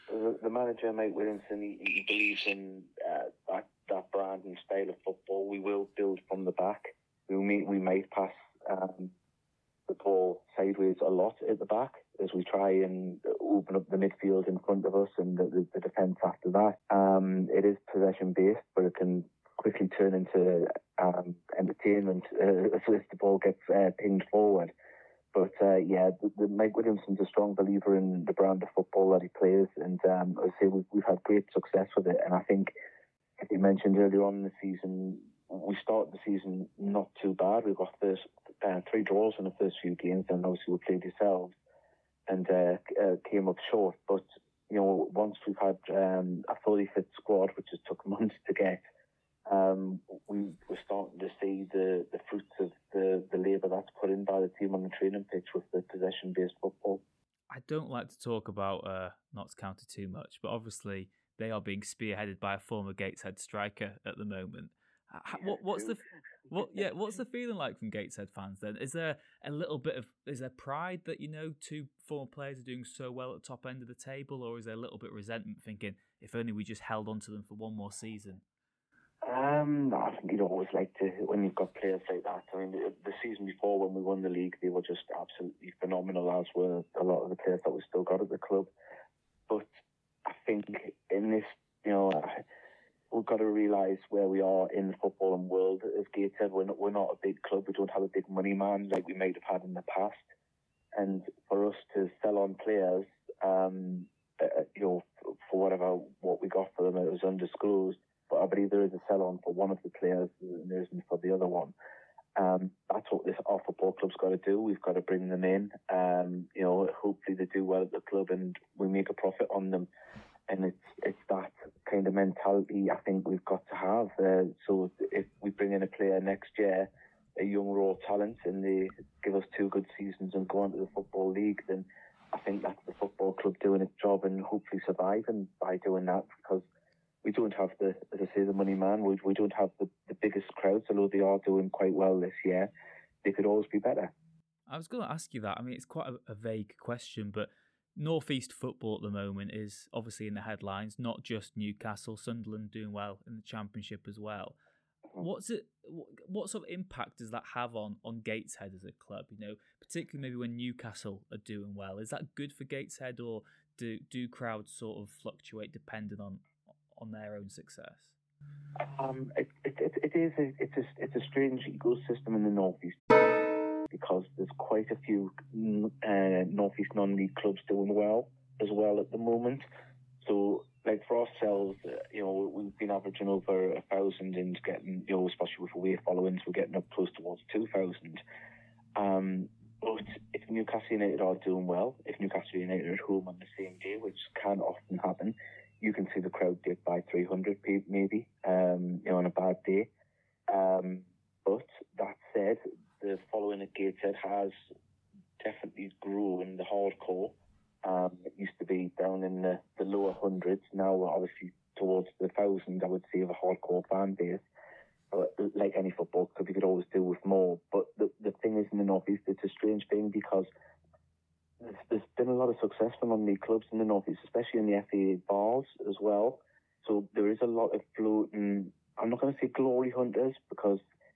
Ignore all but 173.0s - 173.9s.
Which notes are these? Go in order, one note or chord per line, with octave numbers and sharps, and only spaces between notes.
D#4 A4 B4